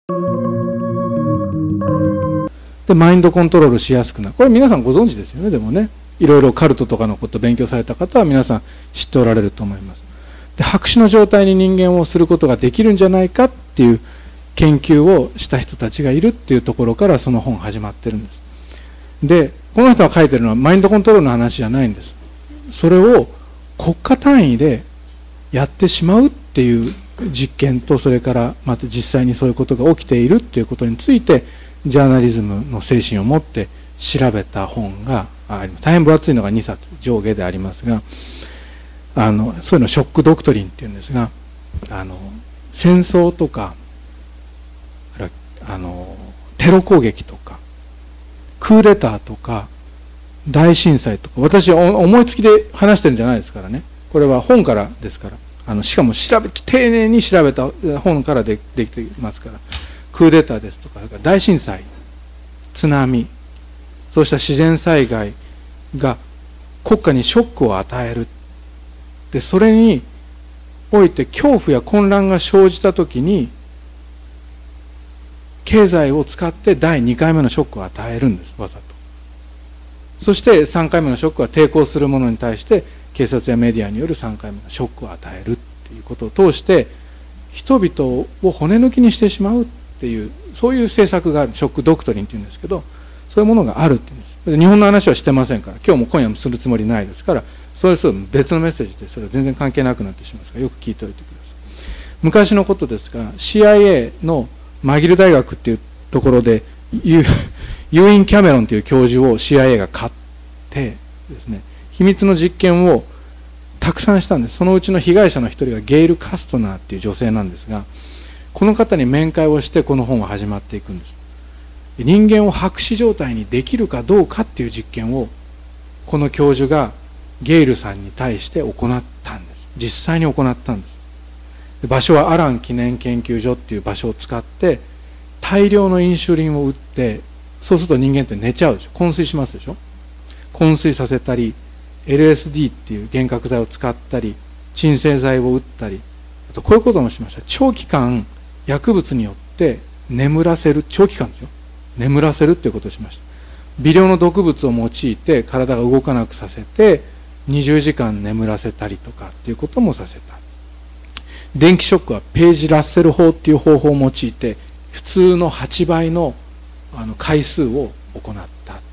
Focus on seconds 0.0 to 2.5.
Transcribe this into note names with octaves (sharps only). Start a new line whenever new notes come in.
F3 C#5
A#2
C5
F3 C#5
A#2
F3
A#2
D#3
G2
D#3
G2
C#5
D#3 C5
G2
D#3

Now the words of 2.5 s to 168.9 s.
でマインドコントロールしやすくなる。これ皆さんご存知ですよねでもね。いろいろカルトとかのこと勉強された方は皆さん知っておられると思います。で白紙の状態に人間をすることができるんじゃないかっていう研究をした人たちがいるっていうところからその本始まってるんです。でこの人が書いてるのはマインドコントロールの話じゃないんです。それを国家単位でやってしまうっていう実験とそれからまた実際にそういうことが起きているっていうことについてジャーナリズムの精神を持って調べた本があります。大変分厚いのが2冊上下でありますが あのそういうのショック・ドクトリンっていうんですがあの戦争とかあのテロ攻撃とかクーデターとか大震災とか私思いつきで話してるんじゃないですからね。これは本からですから。あのしかも調べ丁寧に調べた本からでできていますから。クーデターですとか大震災津波そうした自然災害が国家にショックを与える。でそれにおいて恐怖や混乱が生じた時に 経済を使って第2回目のショックを与えるんですわざと。そして3回目のショックは抵抗する者に対して警察やメディアによる3回目のショックを与えるっ ていうことを通して人々を骨抜きにしてしまう。っていうそういう政策があるショックドクトリンっていうんですけどそういうものがあるっていうんです。日本の話はしてませんから今日も今夜もするつもりないですからそれそれ別のメッセージでそれは全然関係なくなってしまいますからよく聞いておいてください。昔のことですが CIA の マギル大学っていうところで ユーイン・キャメロンという教授を CIA が買っ てですね秘密の実験をたくさんしたんです。そのうちの被害者の一人がゲイル・カストナーっていう女性なんですがこの方に面会をしてこの本は始まっていくんです。人間を白紙状態にできるかどうかっていう実験をこの教授がゲイルさんに対して行ったんです。実際に行ったんです。場所はアラン記念研究所っていう場所を使って大量のインシュリンを打ってそうすると人間って寝ちゃうでしょ。昏睡しますでしょ。昏睡させたり LSD っていう幻覚剤を使ったり 鎮静剤を打ったりあとこういうこともしました。長期間薬物によって眠らせる長期間ですよ。眠らせるっていうことをしました。微量の毒物を用いて体が動かなくさせて 20時間眠らせたりとかっていうこともさせた。電気ショックはページラッセル法っていう方法を用いて 普通の8倍の あの回数を行った